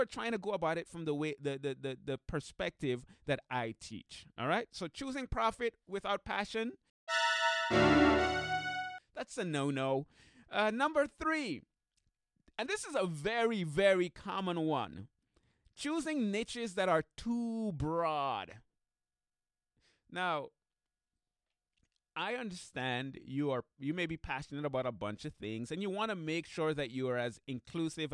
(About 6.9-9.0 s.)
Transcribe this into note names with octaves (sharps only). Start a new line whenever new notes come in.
E5 A#5 F#6 A6
D#2 A2 D4 F#4 E5 F5
F#5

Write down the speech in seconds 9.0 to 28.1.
that's a no-no. Uh, number three, and this is a very, very common one. Choosing niches that are too broad. Now, I understand you are you may be passionate about a bunch of things and you want to make sure that you are as inclusive